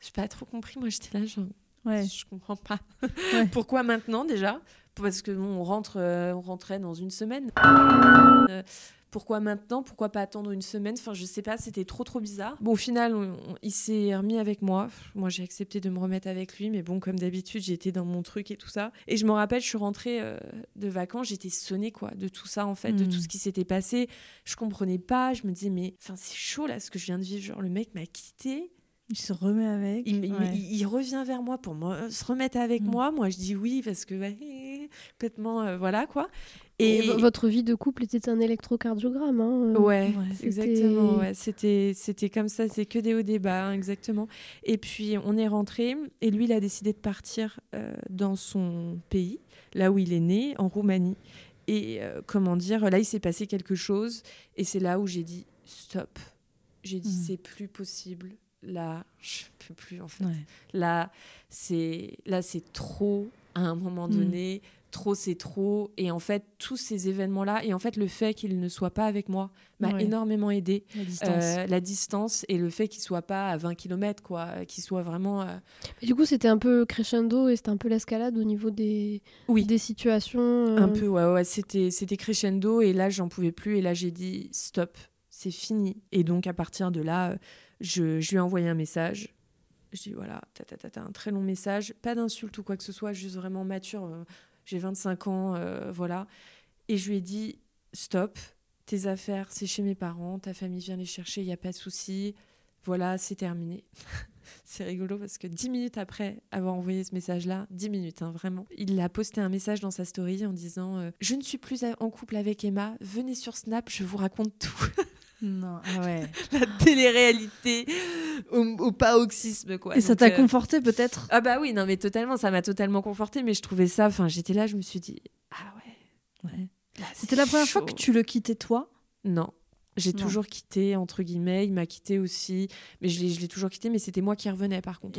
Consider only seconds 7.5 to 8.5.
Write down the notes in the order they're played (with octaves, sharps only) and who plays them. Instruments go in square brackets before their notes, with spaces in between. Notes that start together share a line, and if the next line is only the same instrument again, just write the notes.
[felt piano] F#6
C#3 E6
E6
B3 E6
F#6
C#3 E6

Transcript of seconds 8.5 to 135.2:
euh, pourquoi maintenant? Pourquoi pas attendre une semaine? Enfin, je sais pas, c'était trop trop bizarre. Bon, au final, on- on- il s'est remis avec moi. Moi, j'ai accepté de me remettre avec lui, mais bon, comme d'habitude, j'étais dans mon truc et tout ça. Et je me rappelle, je suis rentrée euh, de vacances, j'étais sonnée quoi, de tout ça en fait, de tout ce qui s'était passé. Je comprenais pas. Je me disais mais, enfin, c'est chaud là ce que je viens de vivre. Genre, le mec m'a quitté. Il se remet avec. Il, il- Ouais. il- il revient vers moi pour me- se remettre avec Mm. moi. Moi, je dis oui parce que ouais, complètement, euh, voilà quoi. et votre vie de couple était un électrocardiogramme hein, euh. ouais, exactement. Ouais, c'était, c'était comme ça. C'est que des hauts des bas, hein, exactement. Et puis on est rentré et lui, il a décidé de partir euh, dans son pays, là où il est né, en Roumanie. Et euh, comment dire, là, il s'est passé quelque chose. Et c'est là où j'ai dit stop. J'ai dit Mm. c'est plus possible. Là, je peux plus en fait. Ouais. Là, c'est là c'est trop à un moment Mm. donné trop c'est trop. Et en fait, tous ces événements-là, et en fait, le fait qu'il ne soit pas avec moi m'a Ouais. énormément aidé. La distance. Euh, la distance et le fait qu'il soit pas à 20 km, quoi, qu'il soit vraiment. euh, Mais du coup, c'était un peu crescendo et c'était un peu l'escalade au niveau des, Oui. des situations. euh, Un peu, ouais, ouais, c'était, c'était crescendo et là, j'en pouvais plus et là, j'ai dit stop, c'est fini. Et donc, à partir de là, je, lui ai envoyé un message. Je dis voilà, ta, ta, ta, ta, un très long message, pas d'insulte ou quoi que ce soit, juste vraiment mature. euh, j'ai 25 ans, euh, voilà. Et je lui ai dit stop, tes affaires, c'est chez mes parents, ta famille vient les chercher, il n'y a pas de souci. Voilà, c'est terminé. c'est rigolo parce que dix minutes après avoir envoyé ce message-là, dix minutes, hein, vraiment, il a posté un message dans sa story en disant euh, Je ne suis plus en couple avec Emma, venez sur Snap, je vous raconte tout. Non, ah ouais. La télé-réalité au, au paroxysme, quoi. Et ça t'a euh, conforté peut-être? Ah bah oui, non mais totalement, ça m'a totalement conforté, mais je trouvais ça, enfin j'étais là, je me suis dit Ah ouais. Ouais. C'était la première fois que tu le quittais toi? Non. J'ai toujours quitté, entre guillemets, il m'a quitté aussi, mais je l'ai je l'ai toujours quitté, mais c'était moi qui revenais par contre.